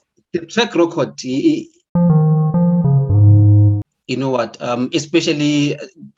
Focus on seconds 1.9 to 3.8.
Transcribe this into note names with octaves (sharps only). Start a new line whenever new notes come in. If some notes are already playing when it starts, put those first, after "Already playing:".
F3
D#3
F3
C#3
G2
G#2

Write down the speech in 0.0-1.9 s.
the track record. y- y-